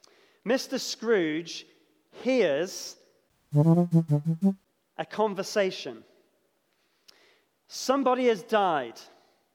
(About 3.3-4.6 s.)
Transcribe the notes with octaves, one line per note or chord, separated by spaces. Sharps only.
D3
E3
F3
E3
D3
E3
G3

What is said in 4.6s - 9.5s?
a conversation. Somebody has died,